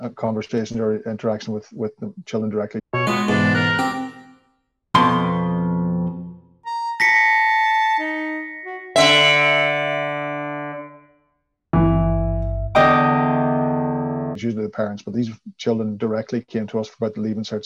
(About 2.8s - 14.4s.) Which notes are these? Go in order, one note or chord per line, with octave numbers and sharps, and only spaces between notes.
B2 C#5
G#3 B3 F4
E2 G#2 B2 D4
A#4 F#6
C4 G4
F2 B2 C6
A#5
A5 A#6 B6 C#7
D#4
F#4
D3 E5
G#1 G2 E3 E5
E2 D3 D#5 G5 D6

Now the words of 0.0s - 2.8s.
conversation or interaction with with the children directly.